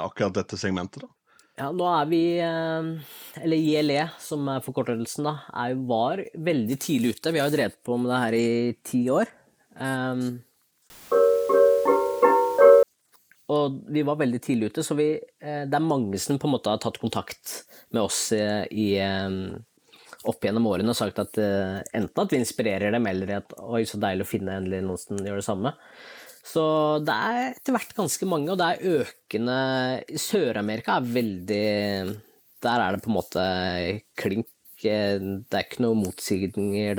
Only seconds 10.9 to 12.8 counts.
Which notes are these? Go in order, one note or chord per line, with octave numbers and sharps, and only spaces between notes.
G4 A#4 C#5
G4 A#4 C#5
E4 G4 B4
E4 G4 B4
G4 A#4 C#5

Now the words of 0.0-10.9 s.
akkurat dette segmentet, da? Ja, nå er vi eh, Eller ILE, som er forkortelsen, da, er, var veldig tidlig ute. Vi har jo drevet på med det her i ti år. Um,